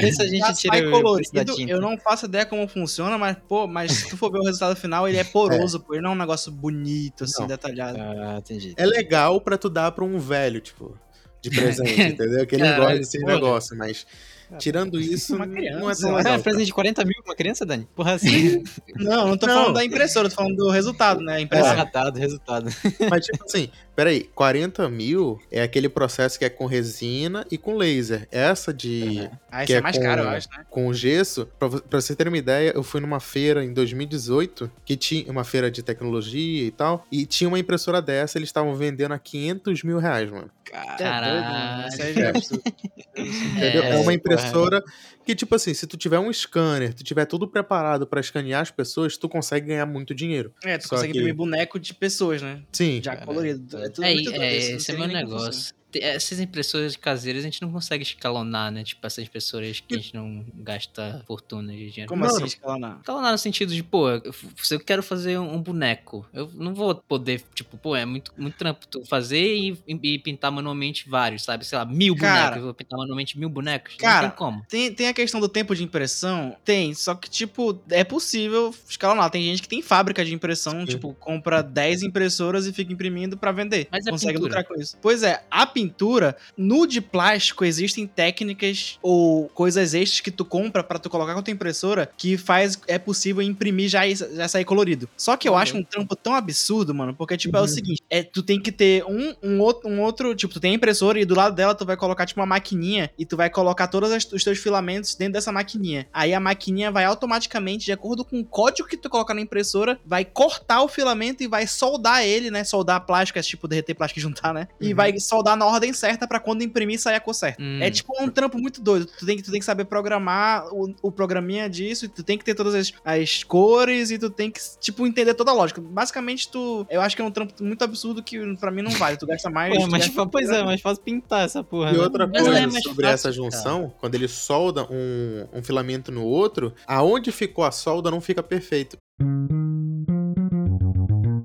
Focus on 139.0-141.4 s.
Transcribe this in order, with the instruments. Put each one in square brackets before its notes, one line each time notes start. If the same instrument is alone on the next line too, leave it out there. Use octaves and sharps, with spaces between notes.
[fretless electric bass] C#3
D#3
F3
F#3
F3
F#2
F#2
F#2
G#2
A#2